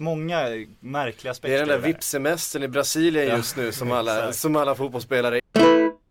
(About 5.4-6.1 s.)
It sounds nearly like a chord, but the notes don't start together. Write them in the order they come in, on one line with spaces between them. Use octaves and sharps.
A3 E4 B4